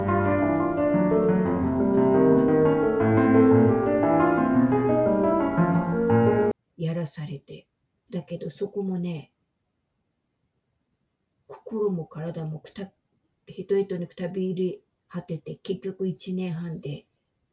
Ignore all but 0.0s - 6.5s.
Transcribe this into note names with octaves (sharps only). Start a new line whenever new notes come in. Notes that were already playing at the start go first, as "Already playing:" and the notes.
Already playing: G2
F4
D4
E3
F4
D4
F#3
A3
F#3
F2
C3
G3
C3
D#3
B3
D#3
C#4
A3
A2
C4
A3
A#2
G4
D4
E3
F4
C4
B2
G#4
D#4
G3
E4
C#4
F3
C#4
A#3
A#2
G#3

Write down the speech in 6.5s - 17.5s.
やらされて、だけどそこもね、心も体もくた、人々にくたびり果てて、結局一年半で